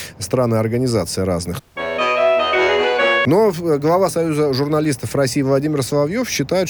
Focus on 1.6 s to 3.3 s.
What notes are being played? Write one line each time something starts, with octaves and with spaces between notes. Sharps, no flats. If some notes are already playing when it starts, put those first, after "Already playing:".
E2 C#5
B2 D#5
B2 E5
E2 D#5
E2 F#4
G#4
B2 B4
A#2 C#5